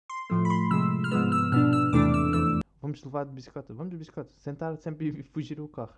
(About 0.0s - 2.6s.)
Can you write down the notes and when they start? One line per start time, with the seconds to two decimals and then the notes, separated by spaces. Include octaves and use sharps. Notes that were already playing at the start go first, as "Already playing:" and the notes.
0.09 C6
0.30 A2 F3 A3
0.45 B5
0.50 C6
0.71 C3 F3 G#3 E6
1.04 F6
1.11 G#2 F3 G#3 B3 E6
1.32 E6
1.52 B2 B3 D4 F6
1.73 E6
1.93 E2 C3 E3 A3 D4 D6
2.14 E6
2.33 F2 E3 A3 E6